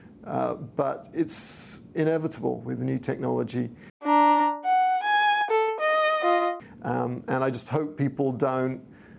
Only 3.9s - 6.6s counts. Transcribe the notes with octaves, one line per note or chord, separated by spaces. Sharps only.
D4 A#5
F#5
G#5
A4
D#5
F4 D#5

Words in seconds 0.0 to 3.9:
Uh, but it's inevitable with new technology,